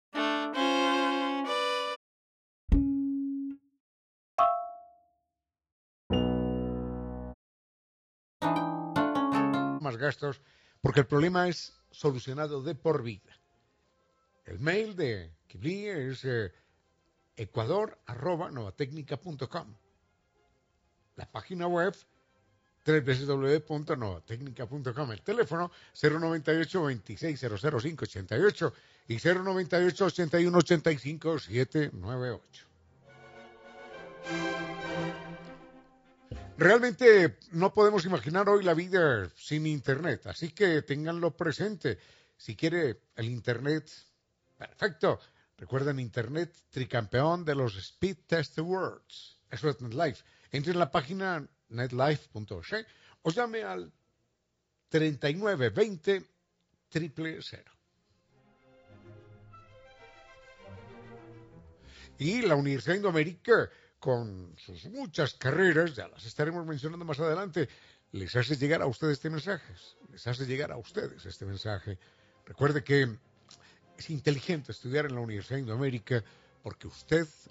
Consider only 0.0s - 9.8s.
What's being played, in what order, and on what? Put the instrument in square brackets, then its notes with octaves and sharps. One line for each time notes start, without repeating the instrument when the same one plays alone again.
[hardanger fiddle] A3 [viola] D4
[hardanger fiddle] C#4 [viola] F4 C5
[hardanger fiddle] B4 [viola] D5
[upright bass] C#4
[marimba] E5 F5 G5 C#6 D#6 E6
[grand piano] B1 B3 F7
[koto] E3 D4 D#4
G5
A3 D4 F4 F#5
C#4
C#3 G#3 A4 C#5
F4